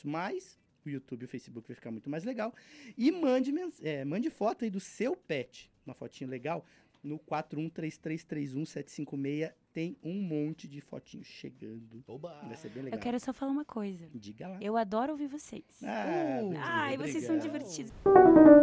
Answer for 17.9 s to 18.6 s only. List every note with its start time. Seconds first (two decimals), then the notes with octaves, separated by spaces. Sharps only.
18.06 G4
18.16 F#4
18.26 E4
18.36 D#4
18.45 D4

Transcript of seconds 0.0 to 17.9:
Mas o YouTube e o Facebook vai ficar muito mais legal. E mande, é, mande foto aí do seu pet, uma fotinho legal, no 413331756. Tem um monte de fotinhos chegando. Oba! Vai ser bem legal. Eu quero só falar uma coisa. Diga lá. Eu adoro ouvir vocês. Ah, Uh, vocês são divertidos.